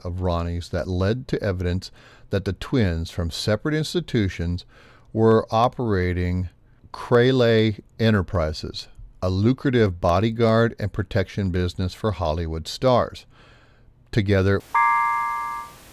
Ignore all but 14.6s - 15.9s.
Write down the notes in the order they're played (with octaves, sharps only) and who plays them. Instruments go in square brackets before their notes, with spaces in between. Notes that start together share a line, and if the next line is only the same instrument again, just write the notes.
[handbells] A#5 C6 D6 G#6 C7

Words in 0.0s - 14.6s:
of Ronnie's that led to evidence that the twins from separate institutions were operating Krayleigh Enterprises, a lucrative bodyguard and protection business for Hollywood stars together